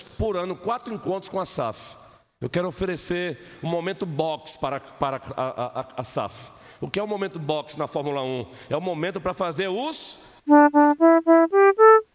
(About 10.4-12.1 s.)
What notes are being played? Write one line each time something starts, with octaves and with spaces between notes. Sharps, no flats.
D4
D4
E4
E4
G4
A4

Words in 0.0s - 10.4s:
por ano quatro encontros com a SAF. Eu quero oferecer um momento box para, para a, a, a SAF. O que é o momento box na Fórmula 1? É o momento para fazer os